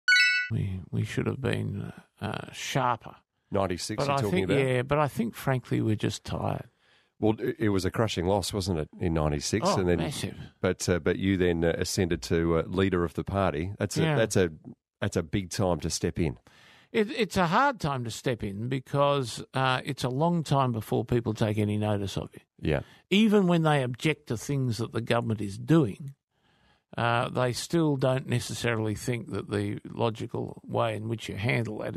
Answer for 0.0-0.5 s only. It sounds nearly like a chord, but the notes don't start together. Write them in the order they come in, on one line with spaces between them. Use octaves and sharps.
F#6 C#7 B6 E7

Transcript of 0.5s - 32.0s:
We we should have been uh, sharper. ninety six. But You're I talking think about. yeah, but I think frankly we're just tired. Well, it, it was a crushing loss, wasn't it, in '96? Oh, and then, massive. But uh, but you then uh, ascended to uh, leader of the party. That's a Yeah. that's a that's a big time to step in. It, it's a hard time to step in because uh, it's a long time before people take any notice of you. Yeah, Even when they object to things that the government is doing, uh, they still don't necessarily think that the logical way in which you handle that